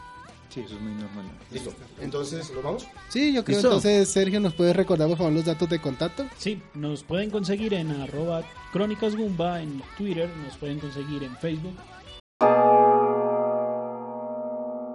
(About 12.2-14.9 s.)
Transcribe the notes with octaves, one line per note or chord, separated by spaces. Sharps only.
B2 A#3 G#4 A5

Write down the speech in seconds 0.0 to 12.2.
Sí, eso es muy normal. Listo. Entonces, ¿nos vamos? Sí, yo creo ¿Listo? entonces, Sergio, ¿nos puedes recordar por favor los datos de contacto? Sí, nos pueden conseguir en arroba Crónicas Gumba en Twitter, nos pueden conseguir en Facebook,